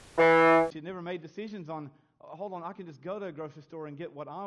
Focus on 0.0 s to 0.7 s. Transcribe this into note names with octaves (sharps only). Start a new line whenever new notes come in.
E3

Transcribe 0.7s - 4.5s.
She had never made decisions on, oh, hold on, I can just go to a grocery store and get what I